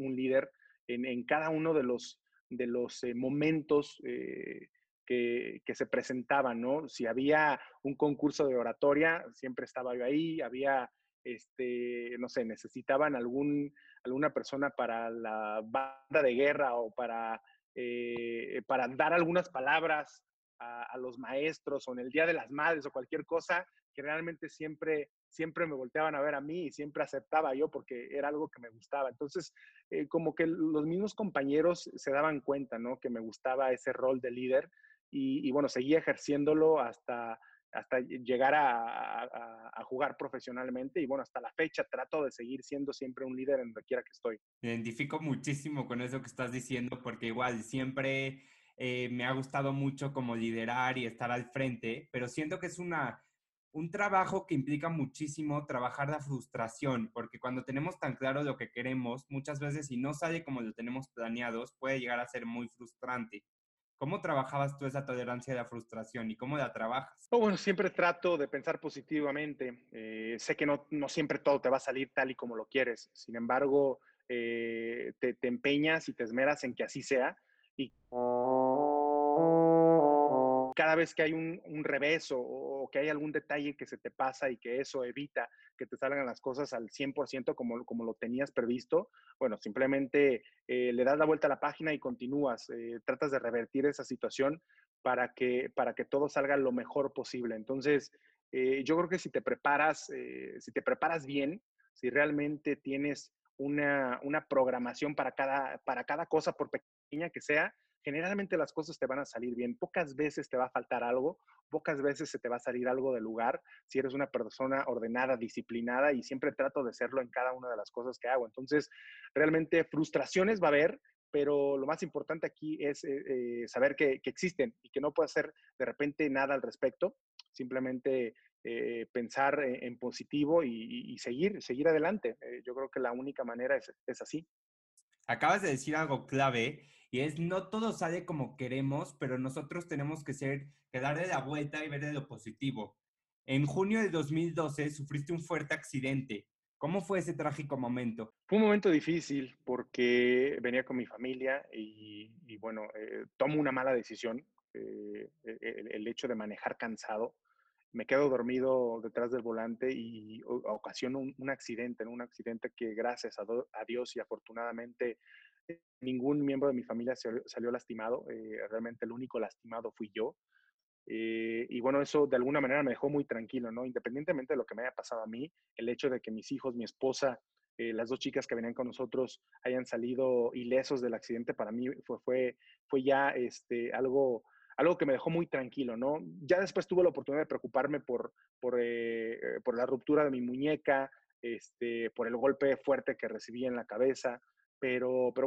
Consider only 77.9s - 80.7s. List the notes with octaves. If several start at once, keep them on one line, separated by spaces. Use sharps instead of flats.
B2
C3
D3
E3
D3
C3